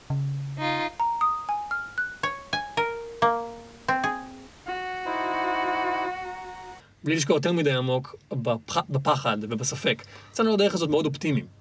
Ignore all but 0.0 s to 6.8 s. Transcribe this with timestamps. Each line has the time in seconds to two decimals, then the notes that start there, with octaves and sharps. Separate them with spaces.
0.10 C#3
0.58 D#4 F4
1.00 A#5
1.21 D#6
1.49 G#5
1.71 F6
1.98 F#6
2.23 C#5
2.53 G#5
2.77 A#4
3.22 A#3
3.88 C4
4.04 G#4
4.67 F#4
5.06 D#4 E4 C5
6.25 A#5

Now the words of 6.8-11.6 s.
בלי לשקוע יותר מדי עמוק בפח, בפחד ובספק. יצאנו לדרך הזאת מאוד אופטימיים.